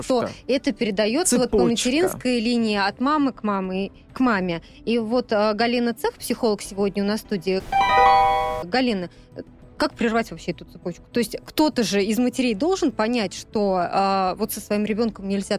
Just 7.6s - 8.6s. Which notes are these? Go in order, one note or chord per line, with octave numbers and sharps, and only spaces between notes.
G5
B5
D#5
B4
C#6